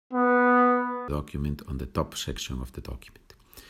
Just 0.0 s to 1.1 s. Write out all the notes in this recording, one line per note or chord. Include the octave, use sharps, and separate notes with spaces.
B3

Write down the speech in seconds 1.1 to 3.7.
document on the top section of the document.